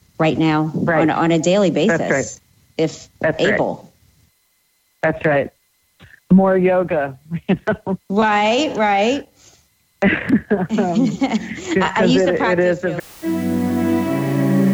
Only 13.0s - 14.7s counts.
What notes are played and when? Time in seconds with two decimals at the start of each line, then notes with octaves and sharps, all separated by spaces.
13.23 G2 F#3 B3 E4
13.66 E4
14.09 C#3 G3 C#4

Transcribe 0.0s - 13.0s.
right now Right. on, a- on a daily basis, That's right. if That's right. able. That's right. More yoga, you know. Right, right. Um, I, I used to it, it practice is a yoga.